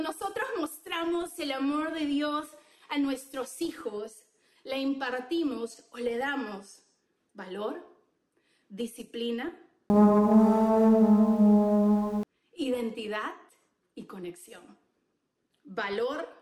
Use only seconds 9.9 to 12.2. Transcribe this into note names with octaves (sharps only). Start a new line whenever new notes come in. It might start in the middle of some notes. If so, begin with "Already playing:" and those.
Already playing: G#3
A3
G#3
G#3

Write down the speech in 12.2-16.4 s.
identidad y conexión. Valor,